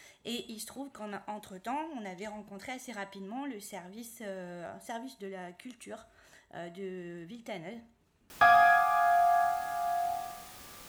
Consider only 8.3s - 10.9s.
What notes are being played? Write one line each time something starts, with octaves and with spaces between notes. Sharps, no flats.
F5 F#5 G#5 D6 D#6 G#6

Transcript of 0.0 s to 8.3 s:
Et il se trouve qu'entre-temps, on avait rencontré assez rapidement le service, service de la culture euh, de Viltanel,